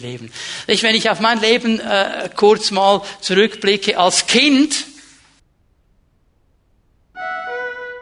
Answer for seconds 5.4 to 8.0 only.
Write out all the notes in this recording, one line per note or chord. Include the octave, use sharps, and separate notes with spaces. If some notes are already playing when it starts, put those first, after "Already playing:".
E5 F#5
B4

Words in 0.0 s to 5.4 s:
Leben. Ich, wenn ich auf mein Leben äh, kurz mal zurückblicke, als Kind,